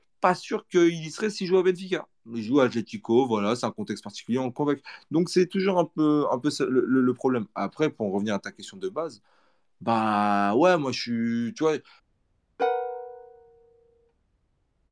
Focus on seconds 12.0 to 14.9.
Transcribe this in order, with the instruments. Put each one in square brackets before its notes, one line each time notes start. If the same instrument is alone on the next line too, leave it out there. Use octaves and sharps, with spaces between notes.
[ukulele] A#4 B4 F#5